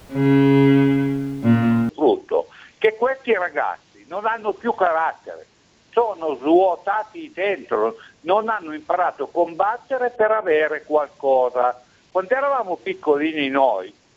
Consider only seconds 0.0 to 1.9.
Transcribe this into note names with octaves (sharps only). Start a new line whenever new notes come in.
C#3
A#2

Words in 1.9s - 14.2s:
frutto che questi ragazzi non hanno più carattere sono svuotati dentro, non hanno imparato a combattere per avere qualcosa. Quando eravamo piccolini noi,